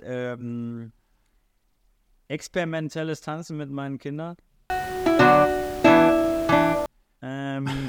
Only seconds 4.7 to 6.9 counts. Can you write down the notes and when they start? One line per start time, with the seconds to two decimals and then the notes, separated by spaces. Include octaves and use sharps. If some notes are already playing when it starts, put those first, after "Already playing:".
Already playing: F#4
5.06 E4
5.19 D3 F#3 B3 D4 F#4
5.84 E3 B3 D4 E4
6.49 E3 D4